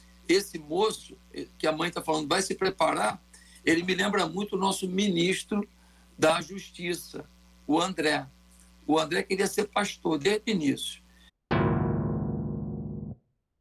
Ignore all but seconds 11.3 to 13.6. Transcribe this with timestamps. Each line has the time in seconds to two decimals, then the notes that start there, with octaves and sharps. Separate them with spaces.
11.51 G#1 C#2 A#2 F#3 E4